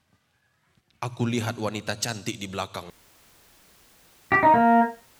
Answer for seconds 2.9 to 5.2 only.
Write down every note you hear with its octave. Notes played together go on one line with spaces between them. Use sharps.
G4
D#4
A#3